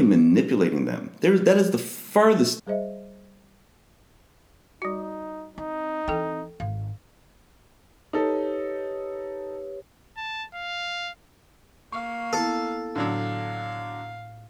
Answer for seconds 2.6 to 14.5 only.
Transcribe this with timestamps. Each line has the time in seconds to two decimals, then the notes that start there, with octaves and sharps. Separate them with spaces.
2.66 G3 G#4 C5 D#5 E5
4.82 G3 D#4 F#4
5.58 C4 D#4
6.08 E3 C4 A4 G5
6.60 G#1 F5
8.13 D#4 G4 A4 B4 C#5
10.17 A5
10.55 F5
11.92 A#3 F5 C#6
12.33 B3 E4 A4
12.96 A2 D3 F#3 D4 D5 F5 E6